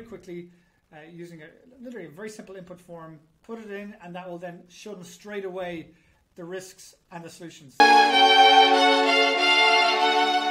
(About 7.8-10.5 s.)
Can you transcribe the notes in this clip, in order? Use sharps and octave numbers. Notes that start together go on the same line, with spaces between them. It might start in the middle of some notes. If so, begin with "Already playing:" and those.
Already playing: A#3 D4 F#4 A4 G#5
C#4 F#4 A4 G5
F#5
F5
A3 D4 F#4 A4 F5
F#5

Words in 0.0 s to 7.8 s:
quickly uh, using a literally a very simple input form, put it in, and that will then show them straight away the risks and the solutions.